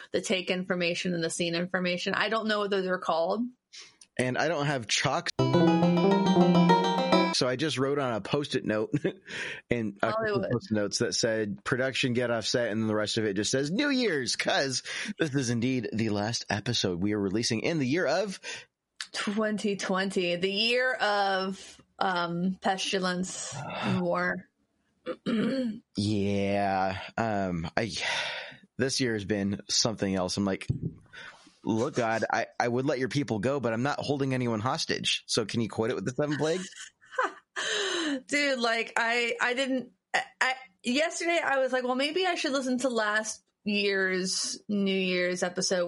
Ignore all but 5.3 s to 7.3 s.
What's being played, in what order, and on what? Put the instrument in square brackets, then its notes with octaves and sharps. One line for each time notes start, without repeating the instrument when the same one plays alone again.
[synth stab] C3 [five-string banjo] E4
[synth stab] F3 [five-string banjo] B4
[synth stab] E3
[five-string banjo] G#4
[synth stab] F3 [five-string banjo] C4
[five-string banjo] E4
[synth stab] G3
[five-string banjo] A#4
[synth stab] F#3 [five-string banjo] G4
[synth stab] F3
[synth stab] F#3 [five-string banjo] C4
[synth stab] F3 [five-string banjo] E4
[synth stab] F#3 [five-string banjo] A#4
[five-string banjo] G4
C4
[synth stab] F#3 [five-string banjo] E4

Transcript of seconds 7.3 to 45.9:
so I just wrote on a post-it note and post-it notes that said "production get offset," and then the rest of it just says "New Year's," because this is indeed the last episode we are releasing in the year of 2020, the year of um, pestilence and war. Yeah. Um I this year has been something else. I'm like Look, God, I, I would let your people go, but I'm not holding anyone hostage. So can you quote it with the seven plagues? Dude, like I, I didn't. I, I yesterday I was like, well, maybe I should listen to last year's New Year's episode